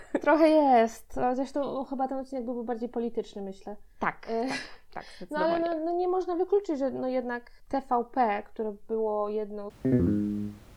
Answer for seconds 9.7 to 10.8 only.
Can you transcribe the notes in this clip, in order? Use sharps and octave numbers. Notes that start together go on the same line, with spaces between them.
C3
B2
F2
G#2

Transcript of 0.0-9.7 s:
Trochę jest, to chyba ten odcinek byłby bardziej polityczny, myślę. tak, Y, tak, No ale no, no nie można wykluczyć, że no jednak TVP, które było jedną